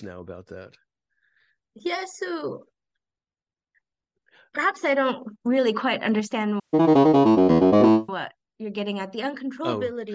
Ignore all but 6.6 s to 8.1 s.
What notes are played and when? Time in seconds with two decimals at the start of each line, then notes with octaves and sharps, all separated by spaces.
6.73 D#3
6.79 E3
6.87 D#3
6.95 C#3
7.04 D#3
7.14 C#3
7.25 A2
7.37 F#2
7.49 E2
7.61 F#2
7.72 G#2
7.80 B2
7.83 A2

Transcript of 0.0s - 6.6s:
now about that. Yeah, so perhaps I don't really quite understand